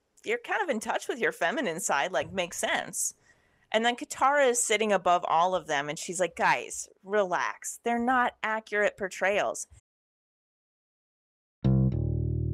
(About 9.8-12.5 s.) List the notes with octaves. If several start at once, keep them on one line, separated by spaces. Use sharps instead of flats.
C2
D#1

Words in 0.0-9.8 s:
you're kind of in touch with your feminine side. Like, makes sense." And then Katara is sitting above all of them, and she's like, "Guys, relax. They're not accurate portrayals.